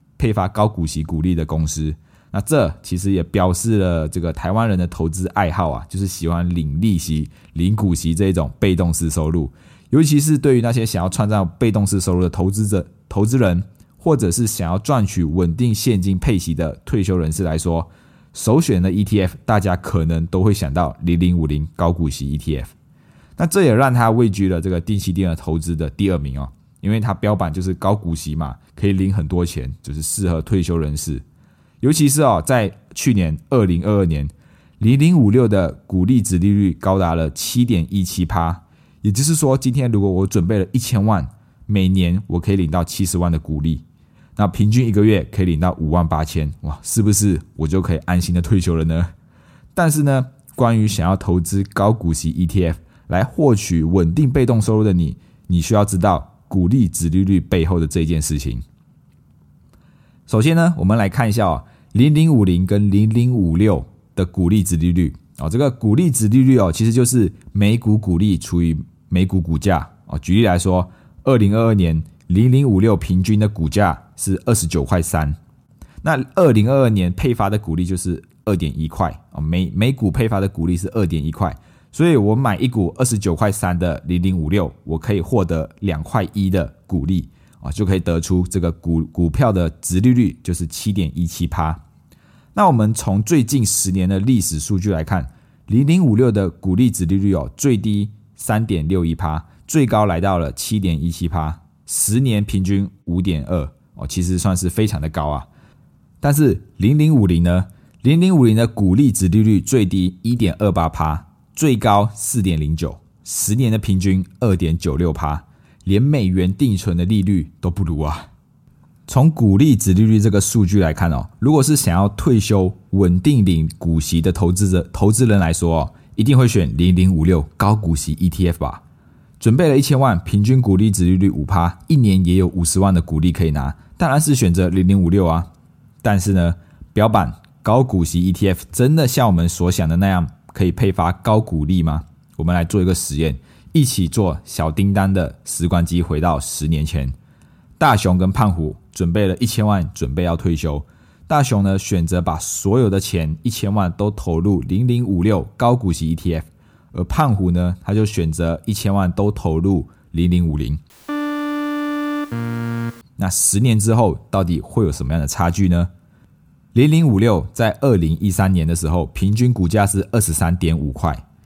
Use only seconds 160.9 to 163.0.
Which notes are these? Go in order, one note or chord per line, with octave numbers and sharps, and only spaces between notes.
D4
A#2